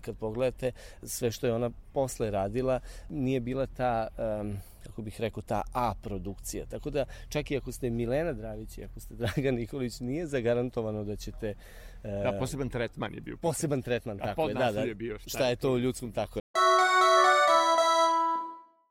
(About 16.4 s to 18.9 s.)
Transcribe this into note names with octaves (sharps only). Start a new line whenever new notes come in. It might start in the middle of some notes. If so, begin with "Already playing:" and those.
F#4 E5
F#5
F#4
E5
D5
F#5
E4 E5
E4 E5